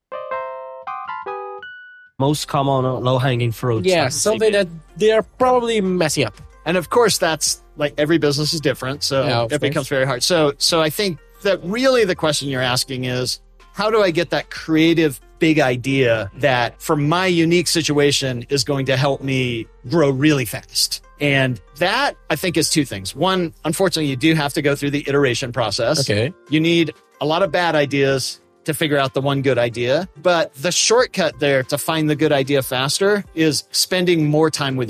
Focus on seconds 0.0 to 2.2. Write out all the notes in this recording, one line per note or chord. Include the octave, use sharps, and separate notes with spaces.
C5 D5 D#5
C5 E5 A#5
F#5 G5 C6 D6 D#6
A5 B5 C6 F6
G4 B4 G#5 D#6
F#6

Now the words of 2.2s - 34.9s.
most common low hanging fruit. Yeah, something that they're probably messing up. And of course, that's like every business is different. So yeah, it course. becomes very hard. So, so I think that really the question you're asking is, how do I get that creative big idea that for my unique situation is going to help me grow really fast? And that I think is two things. One, unfortunately, you do have to go through the iteration process. Okay. You need a lot of bad ideas to figure out the one good idea. But the shortcut there to find the good idea faster is spending more time with